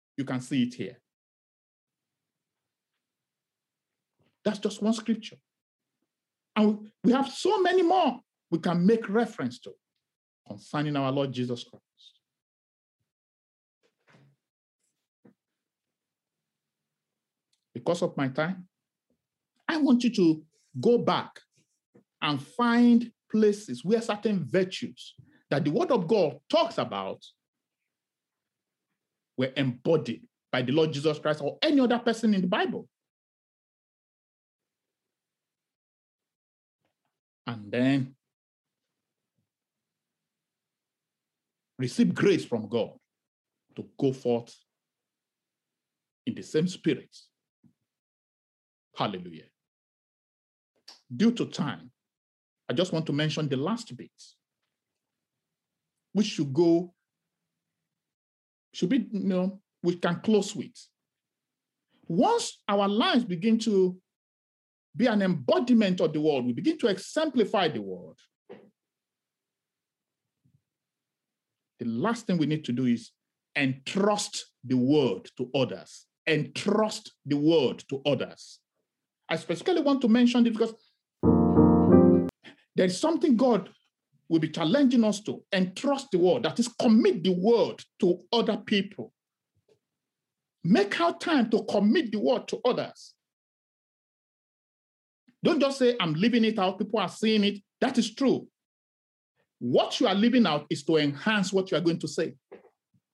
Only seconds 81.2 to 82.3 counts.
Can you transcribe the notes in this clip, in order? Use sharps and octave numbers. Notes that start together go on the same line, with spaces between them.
F2 D#3 A#3
F2 D#3 A#3
G2 F3 C4 G4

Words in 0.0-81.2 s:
you can see it here. That's just one scripture. And we have so many more we can make reference to concerning our Lord Jesus Christ. Because of my time, I want you to go back and find places where certain virtues that the Word of God talks about were embodied by the Lord Jesus Christ or any other person in the Bible. And then receive grace from God to go forth in the same spirit. Hallelujah. Due to time, I just want to mention the last bit, which should go, should be, you know, we can close with. Once our lives begin to be an embodiment of the world, we begin to exemplify the world. The last thing we need to do is entrust the word to others. Entrust the word to others. I specifically want to mention this because